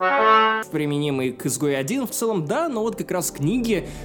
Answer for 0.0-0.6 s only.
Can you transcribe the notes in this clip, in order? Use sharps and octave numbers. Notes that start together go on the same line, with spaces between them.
F#3
C#4
A3